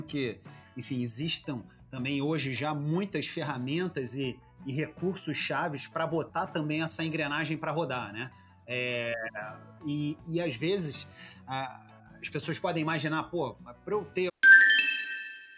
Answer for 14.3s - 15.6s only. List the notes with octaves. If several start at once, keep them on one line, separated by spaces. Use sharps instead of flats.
G6
A6
A#6
G7
E7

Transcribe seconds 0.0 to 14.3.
que, enfim, existam também hoje já muitas ferramentas e, e recursos chaves para botar também essa engrenagem para rodar, né? É, e, e às vezes as pessoas podem imaginar, pô, para eu ter